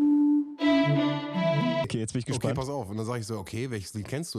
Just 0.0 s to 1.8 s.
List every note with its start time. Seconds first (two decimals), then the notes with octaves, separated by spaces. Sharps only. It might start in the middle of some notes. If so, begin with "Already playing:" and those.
Already playing: D4
0.61 D4 E4
0.72 C#4
0.85 D3
0.97 D4
1.34 F#3 E4
1.42 E3
1.52 D3
1.61 B3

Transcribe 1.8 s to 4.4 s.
Okay, jetzt bin ich Okay, gespannt. pass auf. Und dann sage ich so, okay, welches Lied kennst du?